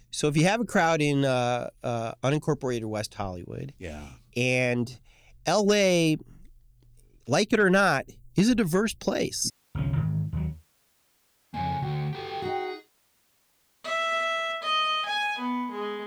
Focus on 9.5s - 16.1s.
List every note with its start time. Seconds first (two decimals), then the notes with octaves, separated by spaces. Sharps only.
9.75 G1 C2 F3 C#4
9.94 G#2 C3 D#3 E3
10.33 D#2 F#3
11.54 F2 C#3 A#3 G#5
11.82 D2 F#4 G5
12.13 G4 A4
12.42 D#4 F#4 G#4
13.84 E5
14.63 D#5
15.06 G#5
15.38 B3
15.71 G#3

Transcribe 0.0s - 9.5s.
So if you have a crowd in uh, uh unincorporated West Hollywood, yeah, and L.A., like it or not, is a diverse place.